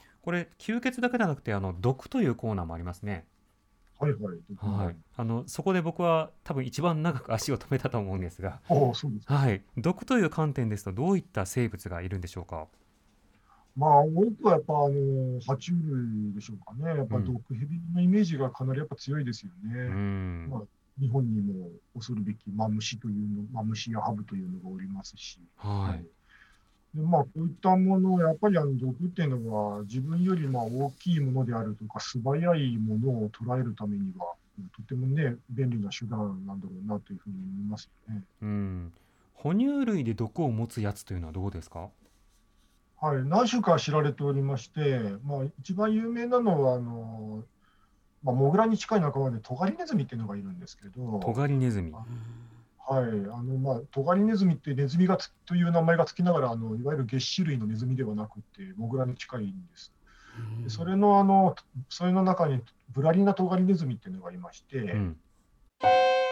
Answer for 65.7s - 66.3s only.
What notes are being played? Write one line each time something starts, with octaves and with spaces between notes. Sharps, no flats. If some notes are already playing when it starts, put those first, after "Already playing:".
C5 F#5